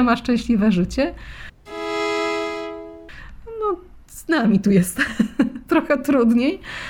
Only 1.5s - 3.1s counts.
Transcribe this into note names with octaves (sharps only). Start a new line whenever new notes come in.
E4 G#4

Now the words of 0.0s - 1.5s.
ma szczęśliwe życie.